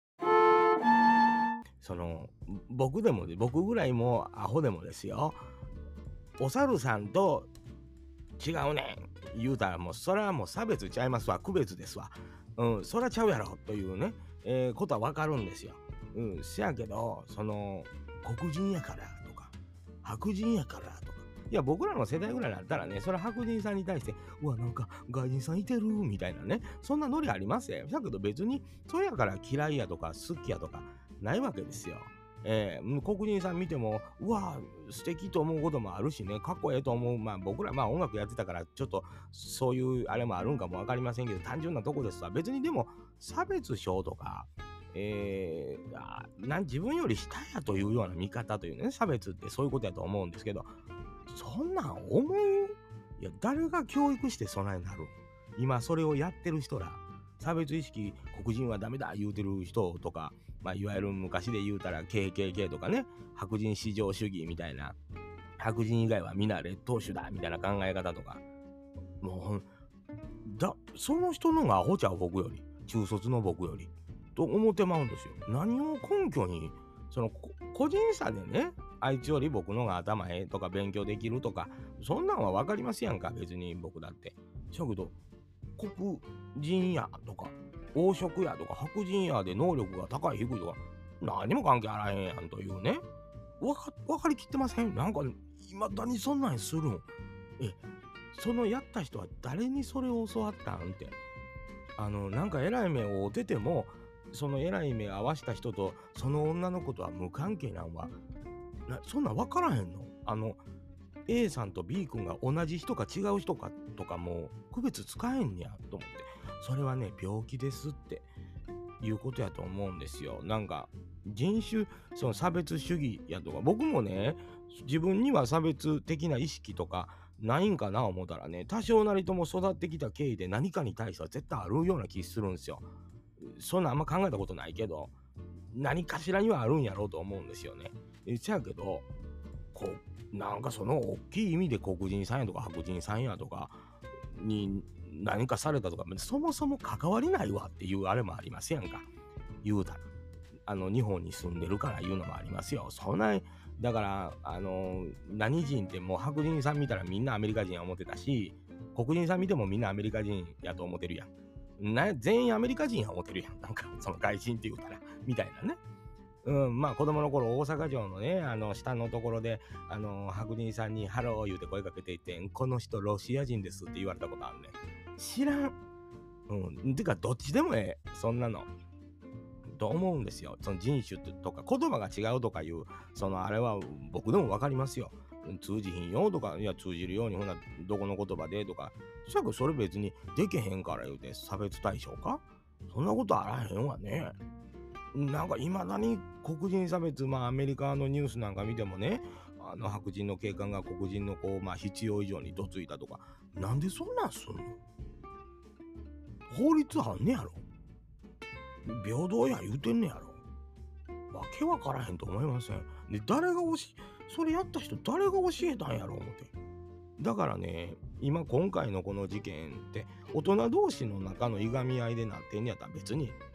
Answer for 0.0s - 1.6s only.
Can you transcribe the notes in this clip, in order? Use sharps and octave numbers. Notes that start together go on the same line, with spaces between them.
F4 A4
A#3 A5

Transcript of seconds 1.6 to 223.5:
その僕でも僕ぐらいもアホでもですよ。お猿さんと違うねん。言うたらもうそれはもう差別ちゃいますわ。区別ですわ。うんそりゃちゃうやろ。というね、えー、ことはわかるんですよ。うんせやけどその黒人やからとか白人やからとか。いや、僕らの世代ぐらいだったらね、それ白人さんに対して、うわ、なんか外人さんいてるみたいなね、そんなノリありますよ。だけど別に、それやから嫌いやとか好きやとかないわけですよ。えー、黒人さん見ても、うわ、素敵と思うこともあるしね、かっこええと思う。まあ僕ら、まあ音楽やってたから、ちょっとそういうあれもあるんかもわかりませんけど、単純なとこですわ。別にでも、差別症とか、えー、な自分より下やというような見方というね、差別ってそういうことやと思うんですけど、そんなん思う？いや、誰が教育して備えになる？今それをやってる人ら、差別意識、黒人はダメだ言うてる人とか、まあ、いわゆる昔で言うたら KKK とかね、白人至上主義みたいな、白人以外は皆劣等種だみたいな考え方とか、もう、だ、その人のがアホちゃう僕より、中卒の僕より、と思ってまうんですよ。何を根拠に、その個人差でね、あいつより僕のが頭ええとか勉強できるとか、そんなんは分かりますやんか、別に僕だって。しゃけど黒人やとか黄色やとか白人やで能力が高い低いとか何も関係あらへんやんというね。わか分かりきってません？なんかいまだにそんなんするん。えそのやった人は誰にそれを教わったんって。あのなんか偉い目を出ててもその偉い目合わした人とその女の子とは無関係なんはそんなん分からへんの？あの A さんと B 君が同じ人か違う人かとかも区別使えんやと思って。それはね病気ですっていうことやと思うんですよ。なんか人種その差別主義やとか僕もね自分には差別的な意識とかないんかな思ったらね多少なりとも育ってきた経緯で何かに対しては絶対あるような気するんですよ。そんなあんま考えたことないけど何かしらにはあるんやろうと思うんですよね。せやけどこうなんかその大きい意味で黒人さんやとか白人さんやとかに何かされたとかそもそも関わりないわっていうあれもありますやんか。言うたら。あの日本に住んでるから言うのもありますよ。そんなだからあの何人ってもう白人さん見たらみんなアメリカ人や思ってたし黒人さん見てもみんなアメリカ人やと思ってるやん。な全員アメリカ人や思ってるやん。なんかその外人って言うたら。みたいなね。うん、まあ子供の頃大阪城のね、あの下のところで、あの白人さんにハロー言うて声かけていて、この人ロシア人ですって言われたことあるね。知らん。うん。てかどっちでもええ。そんなの。と思うんですよ。その人種とか言葉が違うとかいう、そのあれは僕でも分かりますよ。通じひんよとか、いや通じるようにほな、どこの言葉でとか、しゃあけどそれ別にできへんから言うて差別対象か？そんなことあらへんわね。なんかいまだに黒人差別、まあアメリカのニュースなんか見てもね、あの白人の警官が黒人の子をまあ必要以上にどついたとか、なんでそんなんすんの？法律あんねやろ？平等や言うてんねやろ？わけわからへんと思いません。で、誰が教え、それやった人誰が教えたんやろ？思って。だからね、今今回のこの事件って大人同士の中のいがみ合いでなってんやったら別に